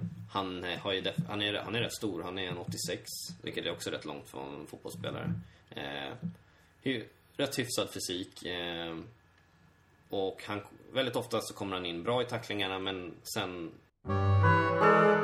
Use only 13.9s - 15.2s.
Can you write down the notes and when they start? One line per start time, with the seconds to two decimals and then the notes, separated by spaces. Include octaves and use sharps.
14.09 G2 G4 C#5
14.43 E3 B4 C#5
14.81 G#3 G#4 A4 D5 F#6